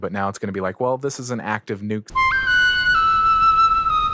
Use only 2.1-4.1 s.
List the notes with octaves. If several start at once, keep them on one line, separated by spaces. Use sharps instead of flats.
C6
G6
F#6
E6
D#6